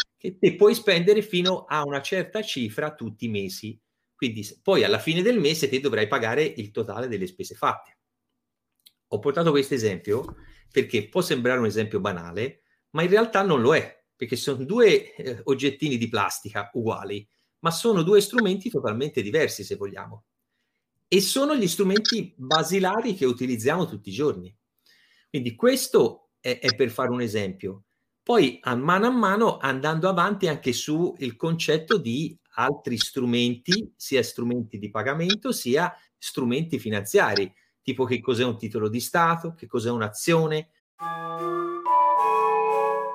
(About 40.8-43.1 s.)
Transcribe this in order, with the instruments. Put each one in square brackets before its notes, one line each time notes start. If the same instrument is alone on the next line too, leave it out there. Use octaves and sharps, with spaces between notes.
[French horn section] E3 [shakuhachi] G#5 [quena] D6
[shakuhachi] F4
[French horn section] E4 D5 [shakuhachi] A5 [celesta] B5
[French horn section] E3 G3 A4 [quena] G#5 [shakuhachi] C#6
[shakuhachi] C#5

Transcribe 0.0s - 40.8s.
che te puoi spendere fino a una certa cifra tutti i mesi. Quindi poi alla fine del mese te dovrai pagare il totale delle spese fatte. Ho portato questo esempio perché può sembrare un esempio banale, ma in realtà non lo è, perché sono due eh, oggettini di plastica uguali, ma sono due strumenti totalmente diversi, se vogliamo. E sono gli strumenti basilari che utilizziamo tutti i giorni. Quindi questo è, è per fare un esempio. Poi a mano a mano andando avanti anche sul concetto di altri strumenti, sia strumenti di pagamento, sia strumenti finanziari, tipo che cos'è un titolo di Stato, che cos'è un'azione,